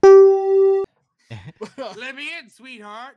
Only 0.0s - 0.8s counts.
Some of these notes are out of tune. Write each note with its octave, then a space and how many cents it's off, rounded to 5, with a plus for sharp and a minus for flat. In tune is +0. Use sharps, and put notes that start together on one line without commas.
G4 -15